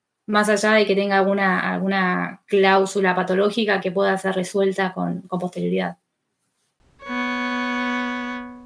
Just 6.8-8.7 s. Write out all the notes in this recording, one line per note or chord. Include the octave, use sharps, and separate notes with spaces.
B3 C#5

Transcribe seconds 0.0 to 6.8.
más allá de que tenga alguna, alguna cláusula patológica que pueda ser resuelta con, posterioridad.